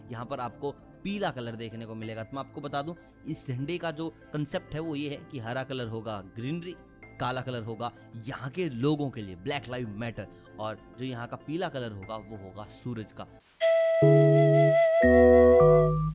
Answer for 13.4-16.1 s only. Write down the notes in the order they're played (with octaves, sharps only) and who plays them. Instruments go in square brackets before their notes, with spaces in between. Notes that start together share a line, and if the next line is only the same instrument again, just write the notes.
[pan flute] E5
[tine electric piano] D3 E4 G#4
[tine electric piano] D#2 B3 A#6 [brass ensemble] F#4 B4
[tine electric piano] G#1 D#3 D6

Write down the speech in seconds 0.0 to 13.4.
यहाँ पर आपको पीला कलर देखने को मिलेगा। तो मैं आपको बता दूँ, इस झंडे का जो कंसेप्ट है वो ये है कि हरा कलर होगा ग्रीनरी काला कलर होगा, यहाँ के लोगों के लिए ब्लैक लाइव मैटर और जो यहाँ का पीला कलर होगा, वो होगा सूरज का।